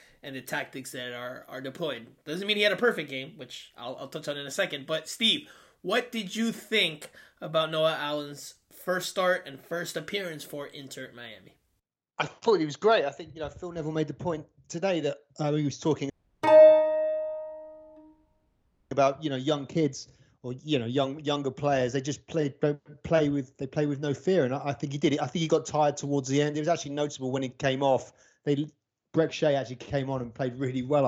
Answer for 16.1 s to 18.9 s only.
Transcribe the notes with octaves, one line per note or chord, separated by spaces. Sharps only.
D#4 A5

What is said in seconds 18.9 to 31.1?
about you know young kids or you know young younger players. They just play play with they play with no fear, and I, I think he did it. I think he got tired towards the end. It was actually noticeable when he came off. They Brek Shea actually came on and played really well.